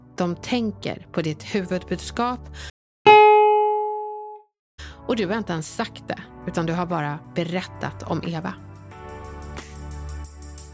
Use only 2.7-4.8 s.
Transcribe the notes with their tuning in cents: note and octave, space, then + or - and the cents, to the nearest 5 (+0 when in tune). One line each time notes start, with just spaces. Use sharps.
G#4 +30